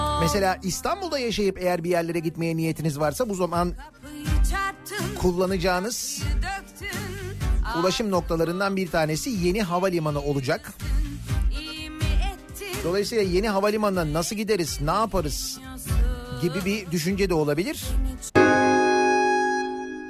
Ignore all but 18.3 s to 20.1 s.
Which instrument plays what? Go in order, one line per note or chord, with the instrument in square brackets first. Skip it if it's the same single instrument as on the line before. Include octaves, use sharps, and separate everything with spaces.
[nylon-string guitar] C4 D#4 [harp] F#4 G#4 [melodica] G#5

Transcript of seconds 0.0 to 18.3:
mesela İstanbul'da yaşayıp eğer bir yerlere gitmeye niyetiniz varsa bu zaman çarptın kullanacağınız döktün ulaşım noktalarından bir tanesi yeni havalimanı olacak. Dolayısıyla yeni havalimanına nasıl gideriz, ne yaparız gibi bir düşünce de olabilir.